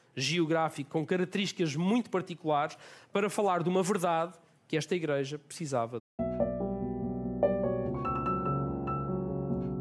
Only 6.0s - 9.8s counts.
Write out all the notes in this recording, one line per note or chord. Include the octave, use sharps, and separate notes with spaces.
B1 E5
B1 D5
G3
B2
B1
B1
G3 D5
B2 C#5
C#2
C#6
C#2 E6
E6
F#3 E6
C#3 E6
C#2
C#2 E6
F#3
C#3
B1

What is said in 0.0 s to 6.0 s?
geográfico, com características muito particulares, para falar de uma verdade que esta igreja precisava